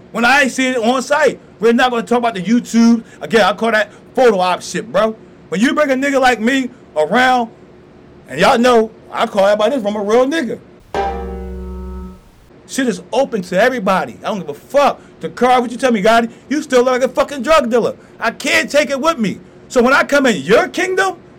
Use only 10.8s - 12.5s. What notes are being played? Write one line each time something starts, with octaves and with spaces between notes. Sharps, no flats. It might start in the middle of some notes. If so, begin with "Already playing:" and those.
C2 F#3 G3 A#3 G4